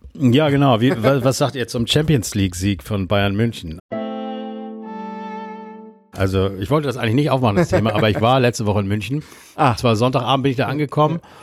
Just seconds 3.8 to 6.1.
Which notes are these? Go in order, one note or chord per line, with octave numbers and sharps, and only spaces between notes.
A3 C4 E4 E5
G3 A4